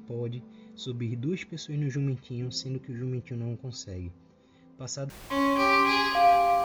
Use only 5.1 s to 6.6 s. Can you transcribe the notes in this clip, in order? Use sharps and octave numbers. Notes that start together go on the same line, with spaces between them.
C#4 C6
G4
C6
G#4
G4 F5